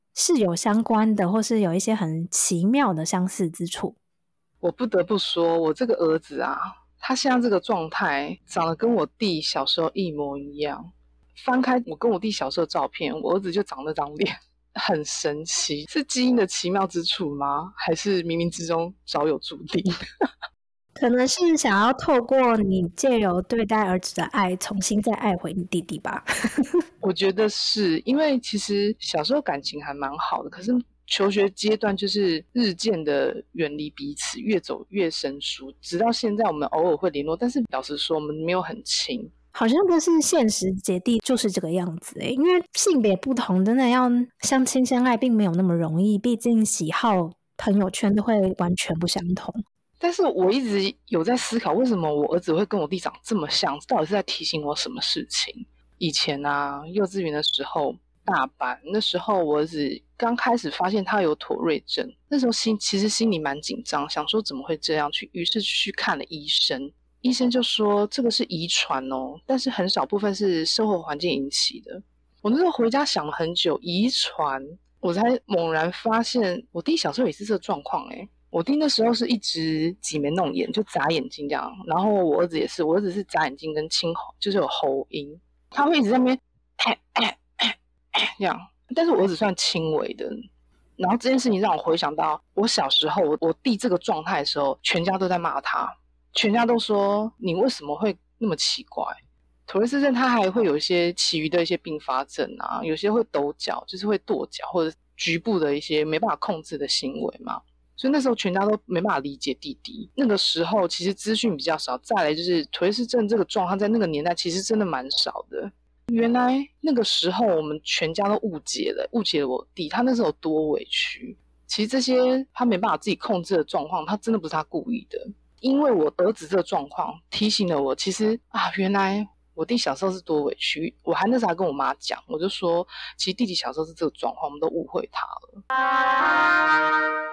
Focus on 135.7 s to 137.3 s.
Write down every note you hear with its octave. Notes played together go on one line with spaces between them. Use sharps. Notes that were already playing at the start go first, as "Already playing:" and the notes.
Already playing: C4
C#4
D#4 F4
A#4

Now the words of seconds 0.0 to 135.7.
是有相关的，或是有一些很奇妙的相似之处？我不得不说，我这个儿子啊，他现在这个状态长得跟我弟小时候一模一样。翻开我跟我弟小时候的照片，我儿子就长那张脸，很神奇，是基因的奇妙之处吗？还是冥冥之中早有注定？可能是想要透过你借由对待儿子的爱，重新再爱回你弟弟吧。我觉得是因为其实小时候感情还蛮好的，可是。求学阶段就是日渐的远离彼此，越走越生疏，直到现在我们偶尔会联络，但是老实说，我们没有很亲。好像不是现实姐弟就是这个样子诶，因为性别不同，真的要相亲相爱并没有那么容易，毕竟喜好、朋友圈都会完全不相同。但是我一直有在思考，为什么我儿子会跟我弟长这么像？到底是在提醒我什么事情？以前啊，幼稚园的时候。大班那时候，我儿子刚开始发现他有妥瑞症，那时候心其实心里蛮紧张，想说怎么会这样去，于是去看了医生，医生就说这个是遗传哦，但是很少部分是生活环境引起的。我那时候回家想了很久，遗传，我才猛然发现我弟小时候也是这个状况诶我弟那时候是一直挤眉弄眼，就眨眼睛这样，然后我儿子也是，我儿子是眨眼睛跟青喉，就是有喉音，他会一直在那边。这样，但是我儿子算轻微的。然后这件事情让我回想到我小时候，我我弟这个状态的时候，全家都在骂他，全家都说你为什么会那么奇怪？妥瑞氏症他还会有一些其余的一些并发症啊，有些会抖脚，就是会跺脚，或者局部的一些没办法控制的行为嘛。所以那时候全家都没办法理解弟弟。那个时候其实资讯比较少，再来就是妥瑞氏症这个状况在那个年代其实真的蛮少的。原来那个时候，我们全家都误解了，误解了我弟。他那时候多委屈，其实这些他没办法自己控制的状况，他真的不是他故意的。因为我儿子这个状况提醒了我，其实啊，原来我弟小时候是多委屈。我还那时候还跟我妈讲，我就说，其实弟弟小时候是这个状况，我们都误会他了。